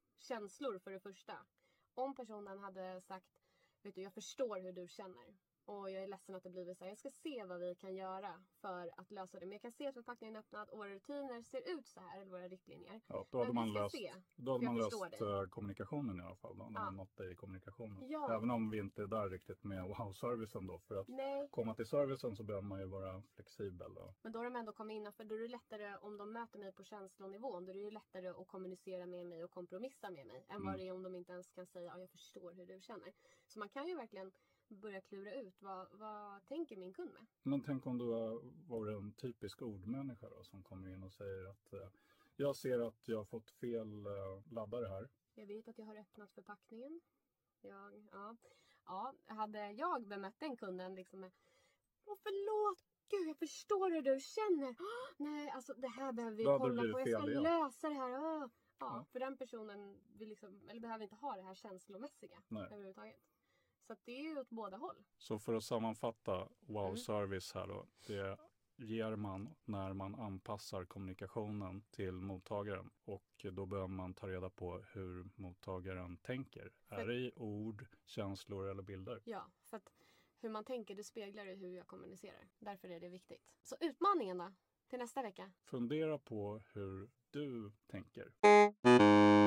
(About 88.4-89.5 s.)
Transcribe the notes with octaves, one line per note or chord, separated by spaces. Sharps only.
G#3
B2
G#2